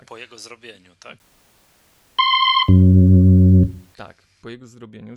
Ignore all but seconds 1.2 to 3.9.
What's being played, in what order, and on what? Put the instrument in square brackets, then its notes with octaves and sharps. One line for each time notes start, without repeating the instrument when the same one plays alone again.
[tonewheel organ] C6
F#2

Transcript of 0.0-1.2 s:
Po jego zrobieniu, tak?